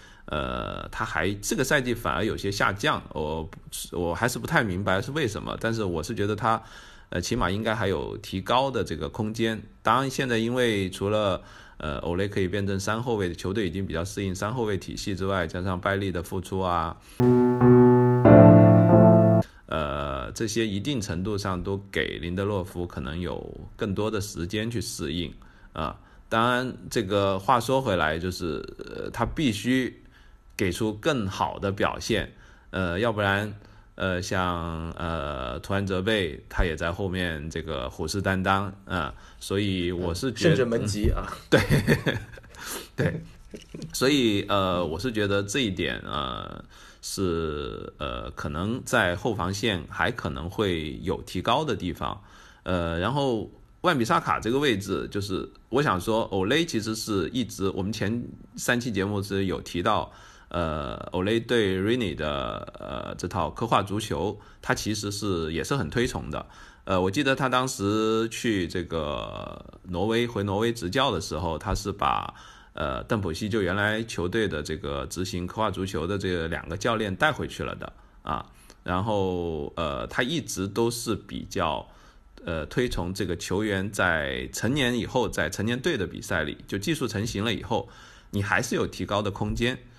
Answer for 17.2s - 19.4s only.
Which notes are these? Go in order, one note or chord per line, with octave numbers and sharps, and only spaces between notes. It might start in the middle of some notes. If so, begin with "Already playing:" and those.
Already playing: B2
B2
A2 F3 D4
A2 F3